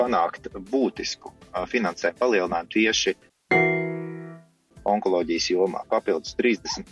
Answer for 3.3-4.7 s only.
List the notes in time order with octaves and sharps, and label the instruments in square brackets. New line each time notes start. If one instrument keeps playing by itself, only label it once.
[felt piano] E3 A#4 [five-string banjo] F#4 [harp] C7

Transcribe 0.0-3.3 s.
panākt būtisku finansējumu palielinājumu tieši